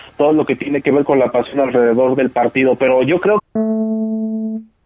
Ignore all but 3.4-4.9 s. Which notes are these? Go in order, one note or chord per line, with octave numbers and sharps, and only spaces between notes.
A3